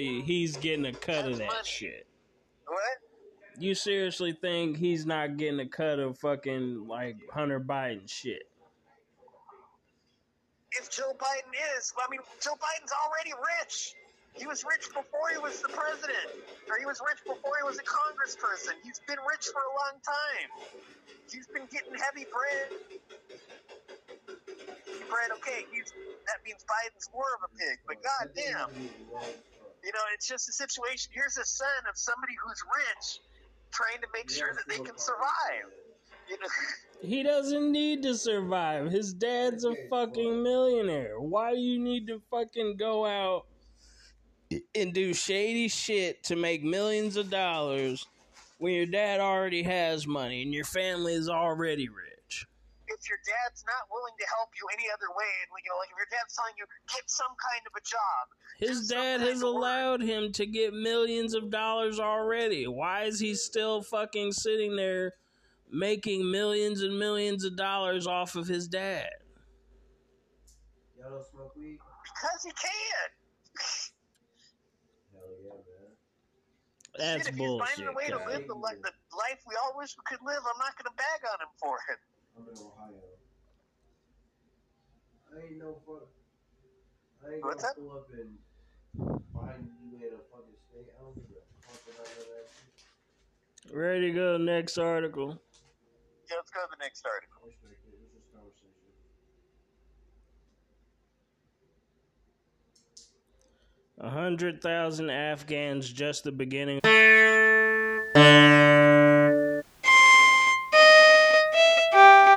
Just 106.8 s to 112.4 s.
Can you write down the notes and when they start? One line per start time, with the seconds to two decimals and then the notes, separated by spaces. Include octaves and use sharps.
106.84 A3
108.15 D3
109.86 C6
110.74 D#5
111.54 E5
111.94 G4